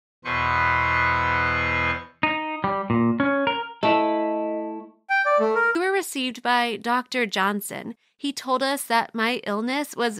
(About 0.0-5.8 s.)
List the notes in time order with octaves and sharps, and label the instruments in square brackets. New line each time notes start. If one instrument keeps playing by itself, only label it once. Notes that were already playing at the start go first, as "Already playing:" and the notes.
[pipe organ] E2 B2 B4 C5 C#6
[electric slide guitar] D#4
G3
A#2
C#4
A#4
[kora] A3 [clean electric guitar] E4 A4 [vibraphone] D#5
[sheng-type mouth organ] G5
D5
A3
A#4